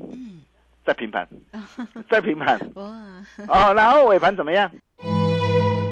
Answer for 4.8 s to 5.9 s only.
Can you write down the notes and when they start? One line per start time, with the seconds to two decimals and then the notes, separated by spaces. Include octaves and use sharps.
5.01 G#2 E3 B4
5.38 G#2 E3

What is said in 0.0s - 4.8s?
嗯在平盘，在平盘。哇，哦，然后尾盘怎么样？